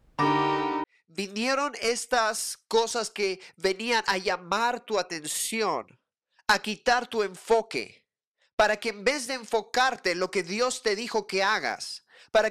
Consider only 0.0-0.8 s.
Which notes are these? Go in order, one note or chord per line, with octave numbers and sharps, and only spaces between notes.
D3 D#4 G4 A#4 A#5 B5 D6 A#6